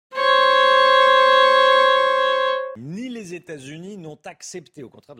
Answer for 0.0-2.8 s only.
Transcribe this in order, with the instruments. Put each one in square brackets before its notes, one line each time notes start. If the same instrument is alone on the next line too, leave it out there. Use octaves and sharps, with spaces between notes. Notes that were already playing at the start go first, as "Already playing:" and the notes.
[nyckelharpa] C5 C#5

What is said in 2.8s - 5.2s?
ni les États-Unis n'ont accepté, au contraire de